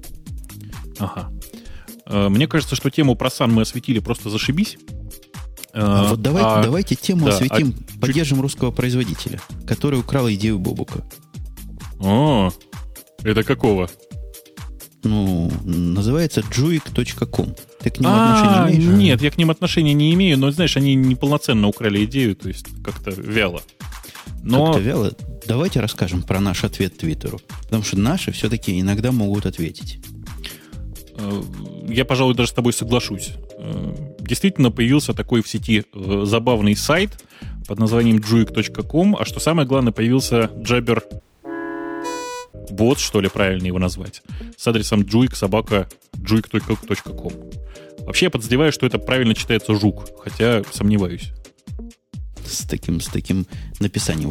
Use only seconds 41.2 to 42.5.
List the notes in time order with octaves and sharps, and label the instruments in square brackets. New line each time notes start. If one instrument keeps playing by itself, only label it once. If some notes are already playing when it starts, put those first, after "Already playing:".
[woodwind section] C#3 D4 E4
[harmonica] B4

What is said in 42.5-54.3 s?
бот, что ли, правильно его назвать, с адресом juik собака juik.com. Вообще я подозреваю, что это правильно читается жук, хотя сомневаюсь. С таким, с таким написанием.